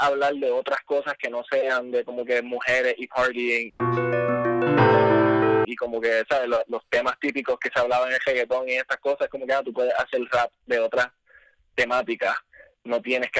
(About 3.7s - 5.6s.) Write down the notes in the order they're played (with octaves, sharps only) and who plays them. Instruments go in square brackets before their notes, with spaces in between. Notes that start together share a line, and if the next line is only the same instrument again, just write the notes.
[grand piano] B2 [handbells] F4
[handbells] B4
D5
B3
F4
[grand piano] D3 [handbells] B4
[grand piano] A2 C3 [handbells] A4
[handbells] D5
E4
E4
A4